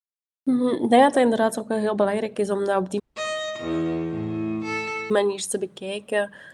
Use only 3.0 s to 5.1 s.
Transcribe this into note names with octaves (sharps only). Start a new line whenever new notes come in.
D#5
E2
A2
A4